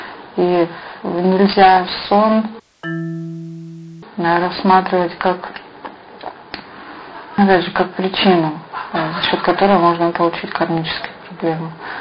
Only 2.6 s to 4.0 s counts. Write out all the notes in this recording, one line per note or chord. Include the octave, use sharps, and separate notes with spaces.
E3 E4 A6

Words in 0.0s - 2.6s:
И нельзя сон